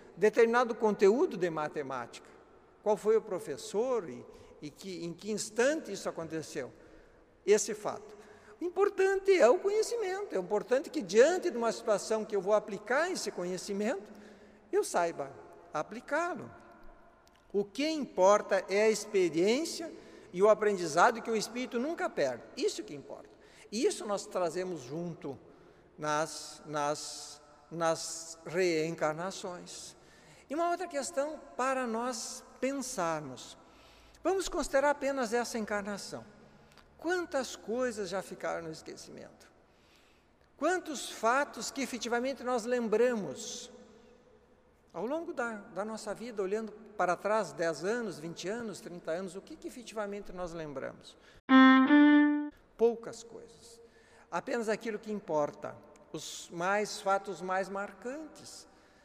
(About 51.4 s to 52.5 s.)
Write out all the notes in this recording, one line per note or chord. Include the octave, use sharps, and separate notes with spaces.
C4
D4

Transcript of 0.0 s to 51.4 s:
determinado conteúdo de matemática? Qual foi o professor e, e que, em que instante isso aconteceu? Esse fato. O importante é o conhecimento, é importante que diante de uma situação que eu vou aplicar esse conhecimento, eu saiba aplicá-lo. O que importa é a experiência e o aprendizado que o espírito nunca perde. Isso que importa. Isso nós trazemos junto nas, nas, nas reencarnações. E uma outra questão para nós pensarmos. Vamos considerar apenas essa encarnação. Quantas coisas já ficaram no esquecimento? Quantos fatos que efetivamente nós lembramos ao longo da, da nossa vida, olhando para trás, 10 anos, 20 anos, 30 anos, o que, que efetivamente nós lembramos?